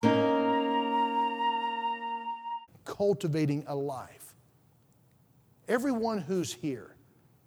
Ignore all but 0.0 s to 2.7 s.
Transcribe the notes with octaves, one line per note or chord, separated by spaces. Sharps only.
A#3 C#4 D#4 A#5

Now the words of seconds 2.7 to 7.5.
cultivating a life. Everyone who's here,